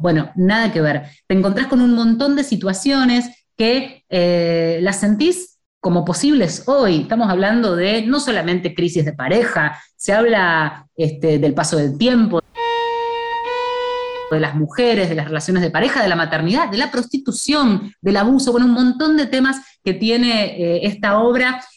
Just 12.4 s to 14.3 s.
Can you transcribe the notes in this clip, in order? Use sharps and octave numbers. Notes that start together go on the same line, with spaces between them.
A#4 A#5
B4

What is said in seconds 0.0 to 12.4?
Bueno, nada que ver. Te encontrás con un montón de situaciones, que eh, las sentís como posibles hoy. Estamos hablando de no solamente crisis de pareja, se habla este, del paso del tiempo,